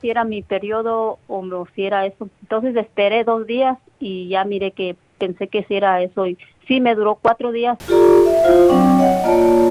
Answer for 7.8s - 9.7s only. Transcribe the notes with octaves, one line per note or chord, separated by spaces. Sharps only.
F4 G4 A4 D5 A#5
E5
E4 F4 C5 F5
F#3 C4 D4 D5 G5 C#6
C#5 D#5 F#5
A#3 F4 C#5 D5 A5